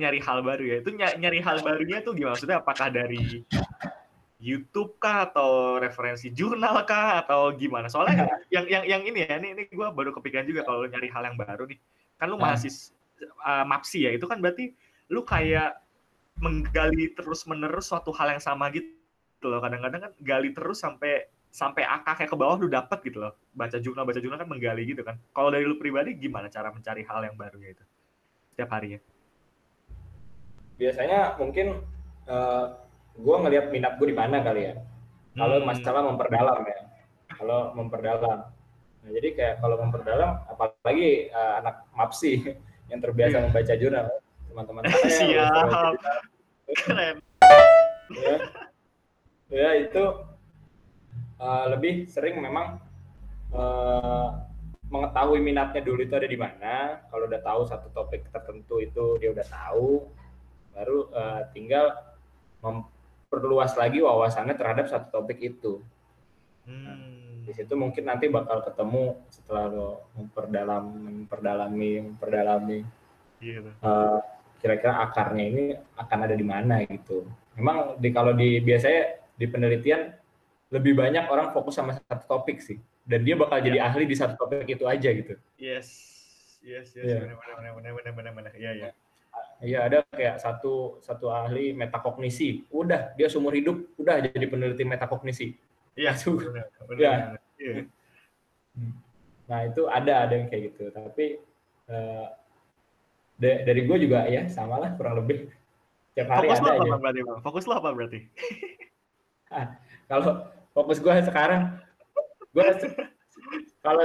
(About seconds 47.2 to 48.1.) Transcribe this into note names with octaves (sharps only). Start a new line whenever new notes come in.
F#5
D5
E5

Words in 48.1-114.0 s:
Ya, ya itu uh, lebih sering memang uh, mengetahui minatnya dulu itu ada di mana. Kalau udah tahu satu topik tertentu itu dia udah tahu, baru uh, tinggal memperluas lagi wawasannya terhadap satu topik itu. Hmm. di situ mungkin nanti bakal ketemu setelah lo memperdalam, memperdalami, memperdalami. Iya. Uh, kira-kira akarnya ini akan ada di mana gitu. Memang di kalau di biasanya di penelitian lebih banyak orang fokus sama satu topik sih dan dia bakal jadi ya. ahli di satu topik itu aja gitu. Yes. Yes, yes, yeah. benar benar benar benar benar benar. Iya, iya. Iya, ada kayak satu satu ahli metakognisi. Udah, dia seumur hidup udah jadi peneliti metakognisi. Iya, benar. benar, ya. Iya. Nah, itu ada ada yang kayak gitu. Tapi uh, dari gue juga ya sama lah kurang lebih tiap hari fokus ada aja. Apa berarti, bang? Fokus lo apa berarti? ah, kalau fokus gue sekarang, gue kalau